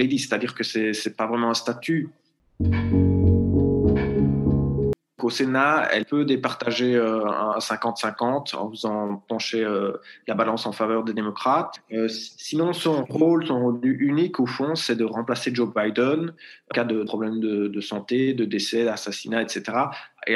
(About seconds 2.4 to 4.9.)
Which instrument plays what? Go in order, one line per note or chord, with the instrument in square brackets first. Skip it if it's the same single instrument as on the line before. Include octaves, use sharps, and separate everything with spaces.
[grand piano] F#1
F#2 C#3
F#1
F#2 C#3
C#2
C#3 G#3
C#2
G#3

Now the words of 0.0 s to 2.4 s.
Lady, c'est-à-dire que c'est pas vraiment un statut